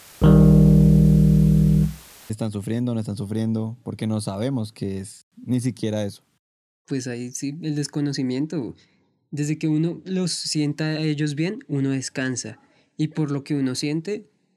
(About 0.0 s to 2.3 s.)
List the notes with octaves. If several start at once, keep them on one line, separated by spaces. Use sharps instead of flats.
B1 D#3 G3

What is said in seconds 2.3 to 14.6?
están sufriendo no están sufriendo, porque no sabemos qué es, ni siquiera eso. pues ahí sí, el desconocimiento. Desde que uno los sienta a ellos bien, uno descansa. Y por lo que uno siente,